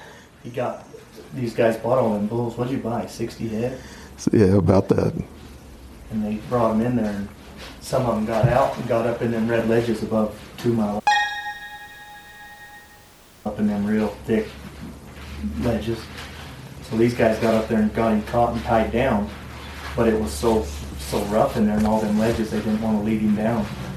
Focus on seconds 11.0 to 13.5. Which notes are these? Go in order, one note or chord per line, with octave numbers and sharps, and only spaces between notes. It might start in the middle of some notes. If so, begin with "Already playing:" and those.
G#5 A#6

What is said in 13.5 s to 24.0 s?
up in them real thick ledges. So these guys got up there and got him caught and tied down, but it was so so rough in there and all them ledges they didn't want to lead him down.